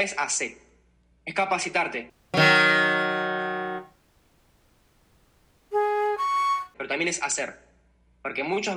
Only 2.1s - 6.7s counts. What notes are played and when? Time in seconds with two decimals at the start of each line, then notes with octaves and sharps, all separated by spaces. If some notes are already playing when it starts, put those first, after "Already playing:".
2.34 D#3 F#3
5.73 G#4
6.18 C#6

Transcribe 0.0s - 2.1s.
es hacer. Es capacitarte,